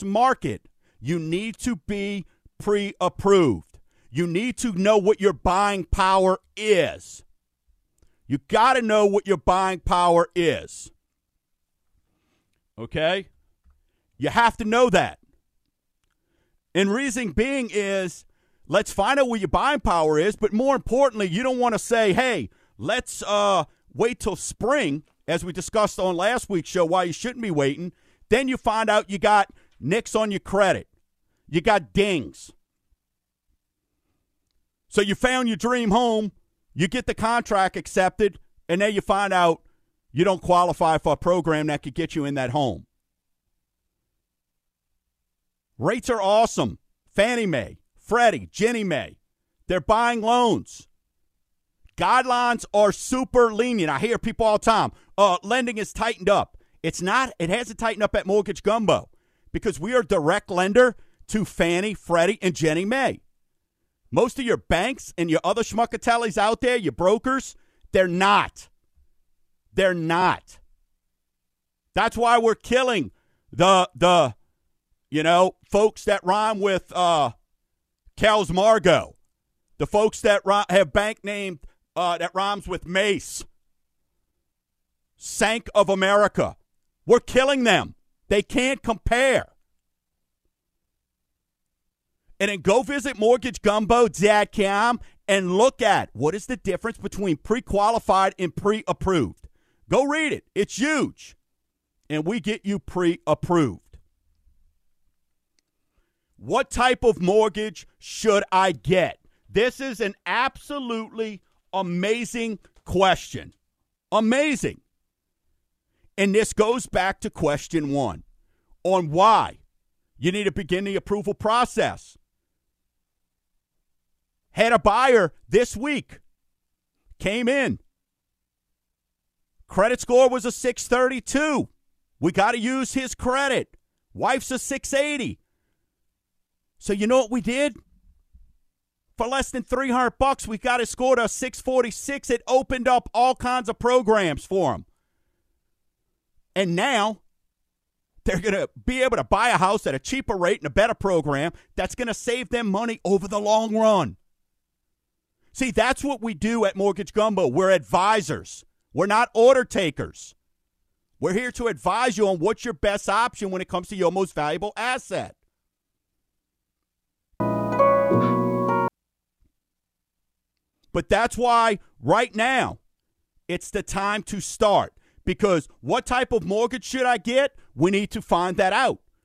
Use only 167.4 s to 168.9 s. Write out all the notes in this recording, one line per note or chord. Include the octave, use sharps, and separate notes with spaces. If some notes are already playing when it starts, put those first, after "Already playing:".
Already playing: A#1 A#2 G#3 C#4 E4 B4 D#5
B4
C#5
B2 F#3 A#3 E4
A#4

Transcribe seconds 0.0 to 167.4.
market, you need to be pre approved. You need to know what your buying power is. You got to know what your buying power is. Okay? You have to know that. And reason being is let's find out what your buying power is, but more importantly, you don't want to say, hey, let's uh, wait till spring, as we discussed on last week's show, why you shouldn't be waiting. Then you find out you got nicks on your credit, you got dings. So you found your dream home, you get the contract accepted, and then you find out you don't qualify for a program that could get you in that home. Rates are awesome. Fannie Mae, Freddie, Ginnie Mae, they're buying loans. Guidelines are super lenient. I hear people all the time, uh, lending is tightened up. It's not, it hasn't tightened up at Mortgage Gumbo because we are direct lender to Fannie, Freddie, and Ginnie Mae. Most of your banks and your other schmuckatellis out there, your brokers, they're not. They're not. That's why we're killing the the you know folks that rhyme with uh Kells Margo, the folks that have bank name uh, that rhymes with Mace, Sank of America. We're killing them. They can't compare. And then go visit mortgagegumbo.com and look at what is the difference between pre qualified and pre approved. Go read it, it's huge. And we get you pre approved. What type of mortgage should I get? This is an absolutely amazing question. Amazing. And this goes back to question one on why you need to begin the approval process. Had a buyer this week, came in. Credit score was a 632. We got to use his credit. Wife's a 680. So you know what we did? For less than 300 bucks, we got his score to a 646. It opened up all kinds of programs for him. And now they're going to be able to buy a house at a cheaper rate and a better program that's going to save them money over the long run. See, that's what we do at Mortgage Gumbo. We're advisors, we're not order takers. We're here to advise you on what's your best option when it comes to your most valuable asset.